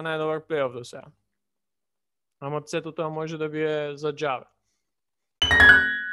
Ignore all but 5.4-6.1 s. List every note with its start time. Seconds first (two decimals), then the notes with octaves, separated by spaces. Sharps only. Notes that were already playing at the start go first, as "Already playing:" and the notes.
5.42 F#7
5.51 A#6
5.60 G#6
5.69 F#6